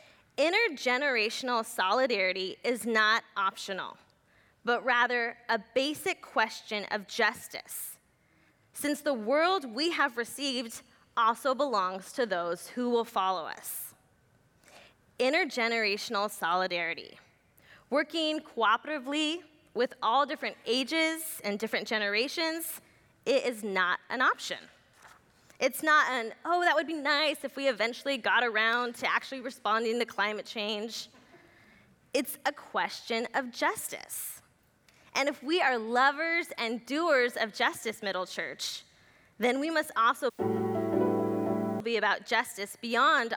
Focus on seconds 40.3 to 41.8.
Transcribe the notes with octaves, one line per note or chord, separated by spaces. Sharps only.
A2 G3 F#4 A4
F#4 A4
E4
A2 G3 D4 F#4
B4
F#4 A4
E4
D4
A2 G3 E4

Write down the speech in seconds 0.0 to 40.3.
Intergenerational solidarity is not optional, but rather a basic question of justice, since the world we have received also belongs to those who will follow us. Intergenerational solidarity, working cooperatively with all different ages and different generations, it is not an option. It's not an, oh, that would be nice if we eventually got around to actually responding to climate change. It's a question of justice. And if we are lovers and doers of justice, Middle Church, then we must also